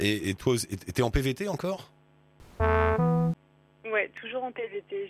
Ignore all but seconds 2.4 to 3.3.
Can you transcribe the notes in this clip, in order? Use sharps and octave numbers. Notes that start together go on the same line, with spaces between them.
E2 A3
E3 B3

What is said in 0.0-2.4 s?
Et, et toi, t'es en PVT encore?